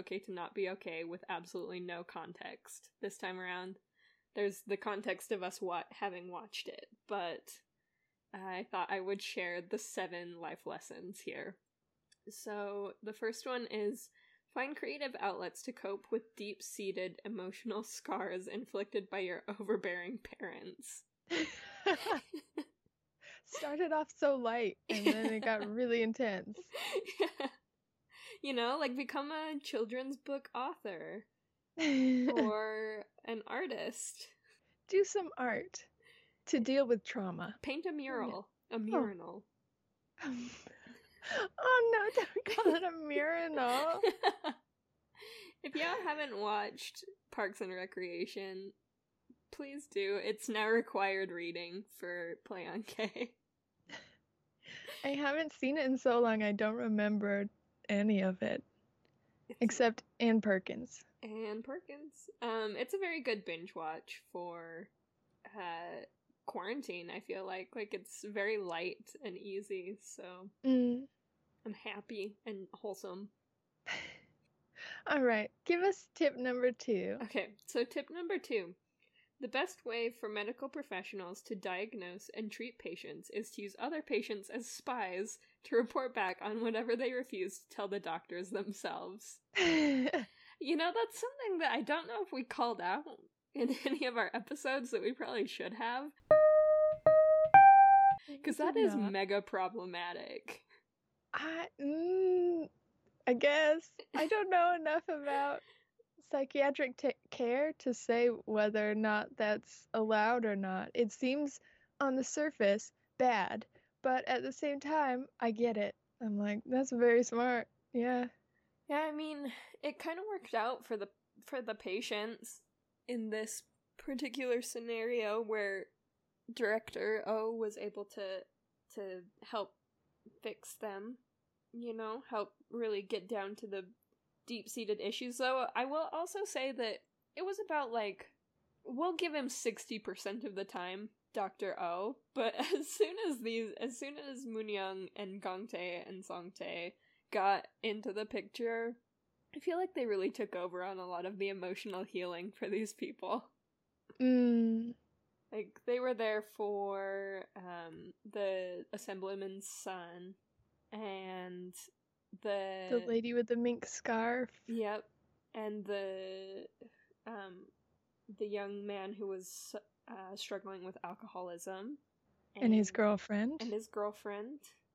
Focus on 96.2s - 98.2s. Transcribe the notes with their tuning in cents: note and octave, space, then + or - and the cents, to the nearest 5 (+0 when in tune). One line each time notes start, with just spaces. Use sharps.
D#5 -15
D#5 +10
G5 +5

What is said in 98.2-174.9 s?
because that is Not. mega problematic. I, mm, I guess I don't know enough about psychiatric ta care to say whether or not that's allowed or not. It seems on the surface bad, but at the same time, I get it. I'm like, that's very smart. Yeah. Yeah, I mean, it kind of worked out for the for the patients in this particular scenario where director O was able to to help fix them, you know, help really get down to the deep-seated issues. Though I will also say that it was about like we'll give him 60% of the time, Dr. O, but as soon as these as soon as Moonyoung and Gangtae and Sangtae got into the picture, I feel like they really took over on a lot of the emotional healing for these people. Mm. Like they were there for um the assemblyman's son and the The lady with the mink scarf Yep. And the um the young man who was uh, struggling with alcoholism and his girlfriend. and his girlfriend.